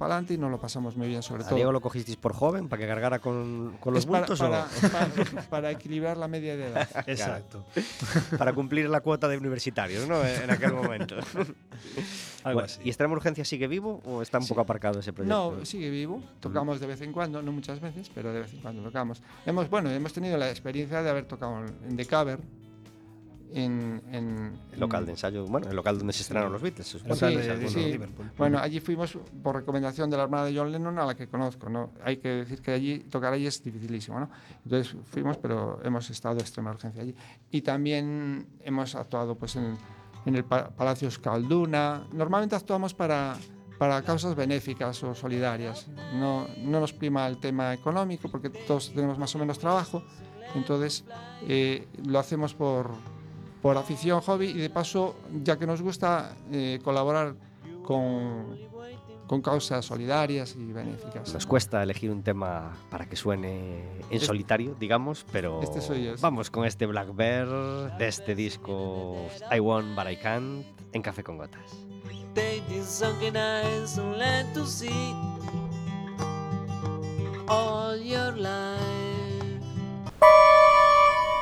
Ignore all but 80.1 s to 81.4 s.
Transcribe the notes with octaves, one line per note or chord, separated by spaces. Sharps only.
D5 D#5 B5 C#6